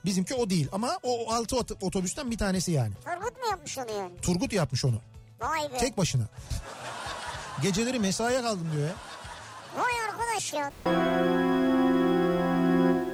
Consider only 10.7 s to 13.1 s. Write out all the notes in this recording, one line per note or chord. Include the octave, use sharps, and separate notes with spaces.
F3 C4 E4 F#4 G#6